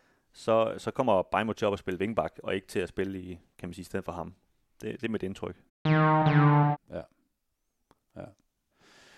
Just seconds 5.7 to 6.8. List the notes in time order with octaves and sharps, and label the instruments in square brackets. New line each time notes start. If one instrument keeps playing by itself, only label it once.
[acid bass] D#3
D3